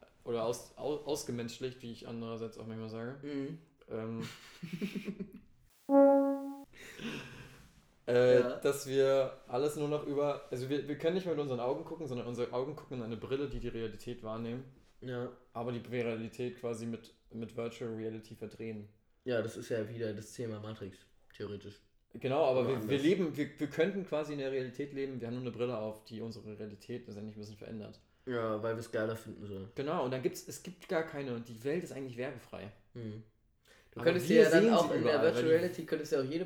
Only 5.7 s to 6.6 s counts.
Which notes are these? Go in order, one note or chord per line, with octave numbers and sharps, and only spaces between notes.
C#4